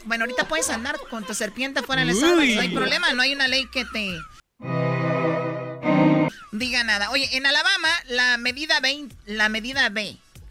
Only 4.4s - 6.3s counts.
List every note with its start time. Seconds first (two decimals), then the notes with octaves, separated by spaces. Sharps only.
4.62 C3 E3 B4 D#5
5.84 D#3 F#3 B3 C4 D4 D#4